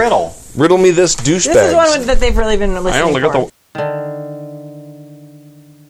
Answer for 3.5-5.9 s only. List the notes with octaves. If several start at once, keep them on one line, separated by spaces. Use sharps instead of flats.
D3 D#3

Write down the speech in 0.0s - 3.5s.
riddle. Riddle me this douchebag. this is one that they've really been listening I only got for.